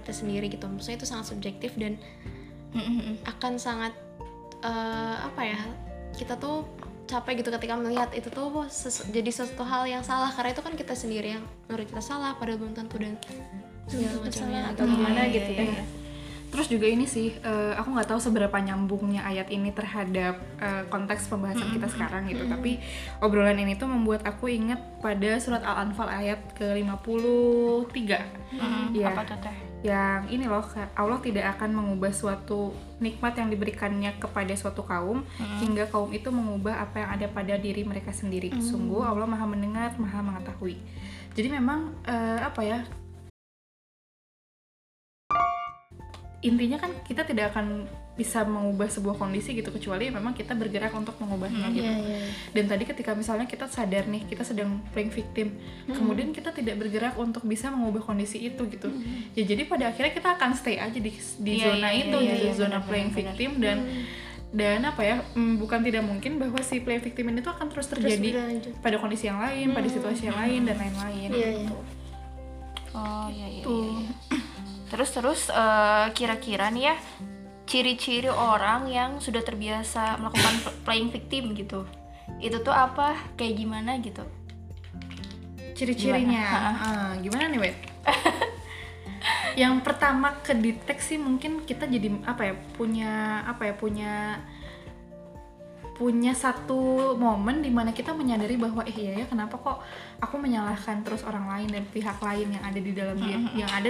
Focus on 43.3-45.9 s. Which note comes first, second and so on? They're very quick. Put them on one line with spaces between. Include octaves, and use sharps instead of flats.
D6 F5 C#6